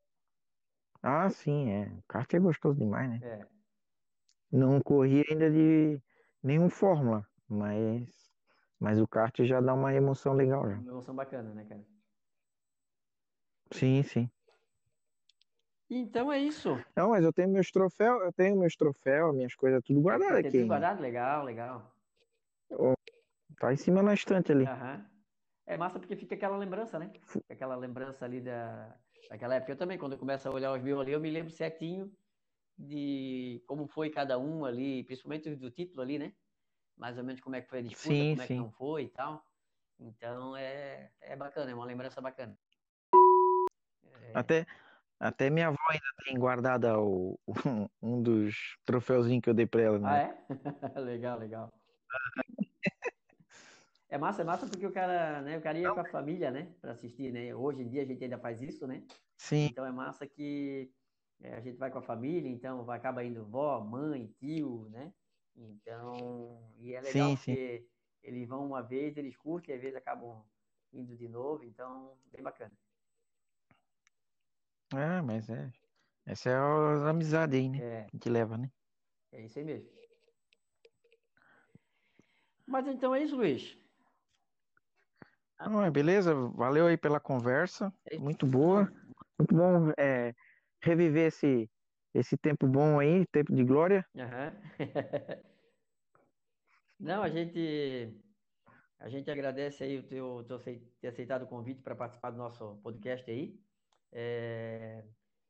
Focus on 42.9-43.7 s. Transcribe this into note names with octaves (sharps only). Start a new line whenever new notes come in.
F#4 B5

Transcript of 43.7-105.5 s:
É, Até, Até minha avó ainda tem guardada o, um dos troféuzinhos que eu dei pra ela, Ah, né? é? Legal, legal. É massa, é massa porque o cara, né, o cara ia com a família, né, para assistir, né? Hoje em dia a gente ainda faz isso, né? Sim, Então é massa que é, a gente vai com a família, então vai acaba indo vó, mãe, tio, né? Então, e é legal sim, sim. porque eles vão uma vez, eles curtem, às vezes acabam indo de novo, então bem bacana. Ah, mas é. Essa é a amizade aí, né? É, Que leva, né? é isso aí mesmo. Mas então é isso, Luiz. Não, é beleza, valeu aí pela conversa, muito boa, muito bom é, reviver esse, esse tempo bom aí, tempo de glória. Aham. Não, a gente a gente agradece aí o teu, teu ter aceitado o convite para participar do nosso podcast aí. É,